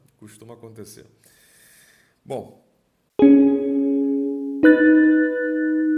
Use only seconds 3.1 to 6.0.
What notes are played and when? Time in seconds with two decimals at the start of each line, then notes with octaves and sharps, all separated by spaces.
3.19 C#4 G#4
4.63 D#4 B4 F#6 A6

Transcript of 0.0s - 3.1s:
Costuma acontecer. Bom,